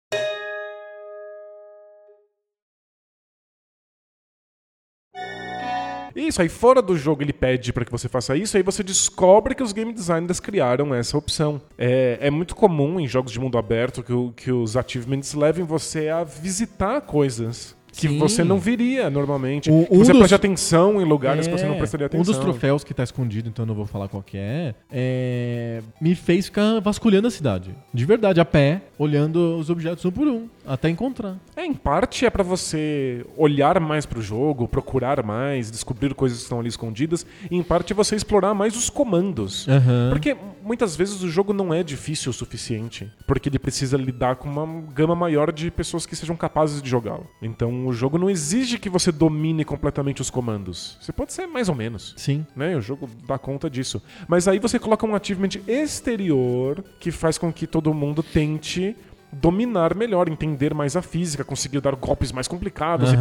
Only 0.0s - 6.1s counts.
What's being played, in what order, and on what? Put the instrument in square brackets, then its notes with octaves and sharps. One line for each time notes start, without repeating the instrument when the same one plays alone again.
[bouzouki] G#4 D#5
[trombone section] B1 [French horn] G4 [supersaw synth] F#5 A6 A#6
[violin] B3 [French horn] C#4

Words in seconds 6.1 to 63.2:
Isso, aí fora do jogo ele pede pra que você faça isso, aí você descobre que os game designers criaram essa opção. É, é muito comum em jogos de mundo aberto que, o- que os achievements levem você a visitar coisas que Sim. você não viria normalmente. Um- um você dos- preste atenção em lugares que você não É, prestaria atenção. Um dos troféus que tá escondido, então eu não vou falar qual que é, é, me fez ficar vasculhando a cidade. De verdade, a pé, olhando os objetos um por um, até encontrar. É, em parte é pra você olhar mais pro jogo, procurar mais, descobrir coisas que estão ali escondidas, e em parte é você explorar mais os comandos. Aham. Porque muitas vezes o jogo não é difícil o suficiente, porque ele precisa lidar com uma gama maior de pessoas que sejam capazes de jogá-lo. Então o jogo não exige que você domine completamente os comandos. Você pode ser mais ou menos. Sim. Né? O jogo dá conta disso. Mas aí você coloca um achievement exterior que faz com que todo mundo tente dominar melhor, entender mais a física, conseguir dar golpes mais complicados Aham.